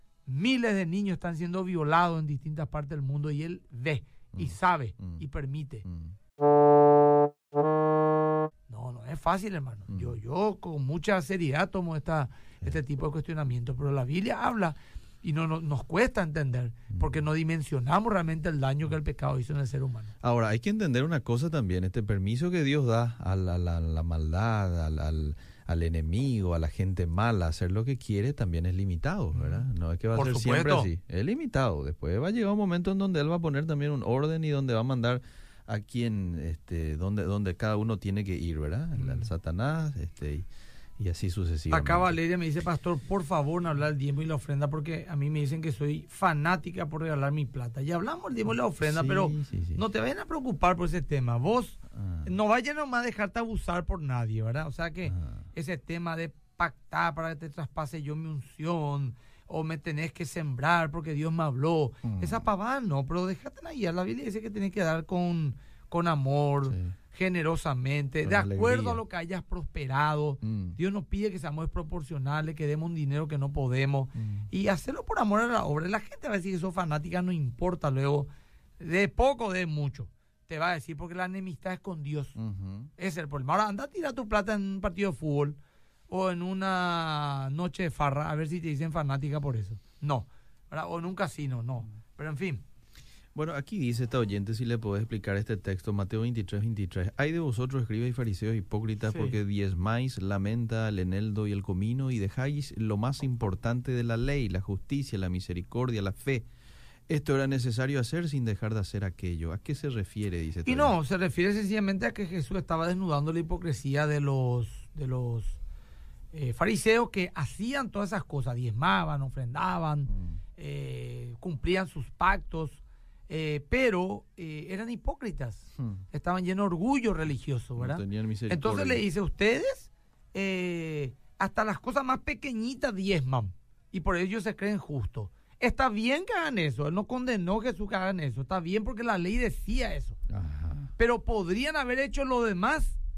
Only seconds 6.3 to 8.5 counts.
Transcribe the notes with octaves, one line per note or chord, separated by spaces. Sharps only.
D3
D3
D#3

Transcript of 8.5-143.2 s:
No, no es fácil, hermano. Mm. Yo, yo con mucha seriedad tomo esta, este tipo de cuestionamientos, pero la Biblia habla y no, no- nos cuesta entender Mm. porque no dimensionamos realmente el daño que el pecado hizo en el ser humano. Ahora, hay que entender una cosa también, este permiso que Dios da a la, la- la maldad, al, al- al enemigo, a la gente mala, hacer lo que quiere, también es limitado, ¿verdad? No es que va a Por ser siempre así, es limitado. Después va a llegar un momento en donde Él va a poner también un orden y donde va a mandar a quien, este, donde, donde cada uno tiene que ir, ¿verdad? El, Mm. Satanás, este, y, Y así sucesivamente. Acá Valeria me dice, pastor, por favor no hablar del diezmo y la ofrenda porque a mí me dicen que soy fanática por regalar mi plata. Ya hablamos del diezmo y la ofrenda, Sí, pero sí, sí. no te vayan a preocupar por ese tema. Vos Ah. no vayan nomás a dejarte abusar por nadie, ¿verdad? O sea que Ah. ese tema de pactar para que te traspase yo mi unción o me tenés que sembrar porque Dios me habló. Mm. Esa pavada no, pero déjate ahí. La Biblia dice que tenés que dar con, con amor, Sí. generosamente, Con de acuerdo a lo que hayas prosperado. Mm. Dios nos pide que seamos desproporcionales, que demos un dinero que no podemos Mm. y hacerlo por amor a la obra. La gente va a decir que sos fanática, no importa luego, de poco de mucho. Te va a decir porque la enemistad es con Dios. Ese es el problema. Ahora anda a tirar tu plata en un partido de fútbol o en una noche de farra, a ver si te dicen fanática por eso. No. ¿verdad? O en un casino, no. Pero en fin. Bueno, aquí dice esta oyente si le podés explicar este texto, Mateo 23, 23. Hay de vosotros, escribas y fariseos hipócritas, Sí. porque diezmáis la menta, el eneldo y el comino, y dejáis lo más importante de la ley, la justicia, la misericordia, la fe. Esto era necesario hacer sin dejar de hacer aquello. ¿A qué se refiere? Dice Y no, se refiere sencillamente a que Jesús estaba desnudando la hipocresía de los, de los eh, fariseos que hacían todas esas cosas, diezmaban, ofrendaban, Mm. eh, cumplían sus pactos, eh, pero eran hipócritas, Hmm. estaban llenos de orgullo religioso, No ¿verdad? tenían. Entonces le dice, ustedes hasta las cosas más pequeñitas diezman y por ello se creen justos. Está bien que hagan eso, él no condenó a Jesús que hagan eso, está bien porque la ley decía eso, Ajá. pero podrían haber hecho lo demás